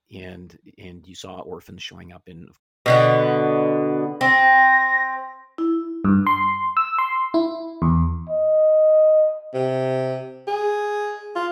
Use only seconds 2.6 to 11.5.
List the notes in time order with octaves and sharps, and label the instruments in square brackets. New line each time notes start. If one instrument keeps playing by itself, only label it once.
[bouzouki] B2 D3 B3
[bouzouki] C4 [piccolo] A#6
[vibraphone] E4
[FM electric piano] G2
C6
E6
C6
E4
E2
[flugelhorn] D#5
[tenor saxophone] C3
G#4
F4